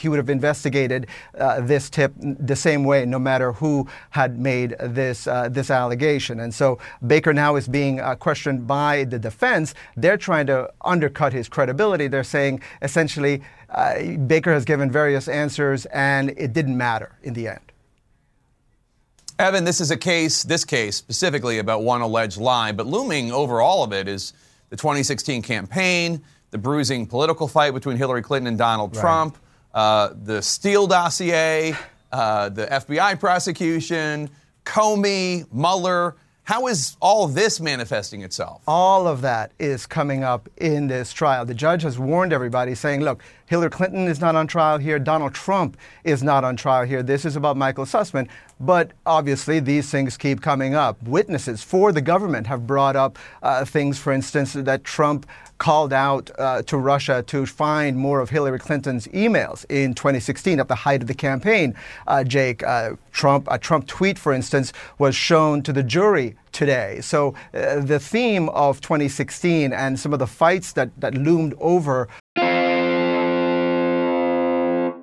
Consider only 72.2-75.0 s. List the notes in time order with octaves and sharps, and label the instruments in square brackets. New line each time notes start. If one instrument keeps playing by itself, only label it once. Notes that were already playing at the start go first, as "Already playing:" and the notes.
[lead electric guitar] C4 F4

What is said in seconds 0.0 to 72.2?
He would have investigated uh, this tip the same way, no matter who had made this, uh, this allegation. And so Baker now is being uh, questioned by the defense. They're trying to undercut his credibility. They're saying essentially, uh, Baker has given various answers, and it didn't matter in the end. Evan, this is a case, this case specifically about one alleged lie, but looming over all of it is the 2016 campaign, the bruising political fight between Hillary Clinton and Donald right. Trump, uh, the Steele dossier, uh, the FBI prosecution, Comey, Mueller. How is all this manifesting itself? All of that is coming up in this trial. The judge has warned everybody, saying, look, Hillary Clinton is not on trial here. Donald Trump is not on trial here. This is about Michael Sussmann. But obviously, these things keep coming up. Witnesses for the government have brought up uh, things, for instance, that Trump called out uh, to Russia to find more of Hillary Clinton's emails in 2016 at the height of the campaign. Uh, Jake, uh, Trump, a Trump tweet, for instance, was shown to the jury today. So uh, the theme of 2016 and some of the fights that, that loomed over